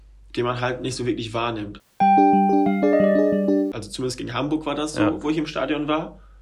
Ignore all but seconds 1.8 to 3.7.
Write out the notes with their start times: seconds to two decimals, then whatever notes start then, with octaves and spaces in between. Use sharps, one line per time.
2.00 G3 G5
2.17 D4 G4
2.33 G3
2.49 D4 G4
2.66 G3 F5
2.82 D4 G#4 D5
2.93 D#5
3.00 G3 D5
3.15 D4 G#4
3.32 G3
3.48 D4 G4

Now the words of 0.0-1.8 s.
den man halt nicht so wirklich wahrnimmt.